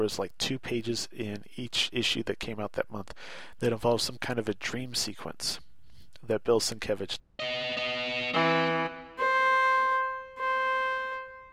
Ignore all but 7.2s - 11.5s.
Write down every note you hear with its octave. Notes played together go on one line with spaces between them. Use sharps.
B3 D#5
B3 D#5
E3 C4
C5
C5